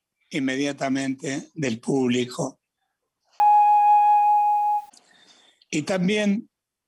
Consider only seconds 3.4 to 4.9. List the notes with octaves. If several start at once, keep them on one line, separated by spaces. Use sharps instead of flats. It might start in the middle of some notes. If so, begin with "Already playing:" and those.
Already playing: G#5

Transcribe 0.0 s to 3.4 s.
inmediatamente del público.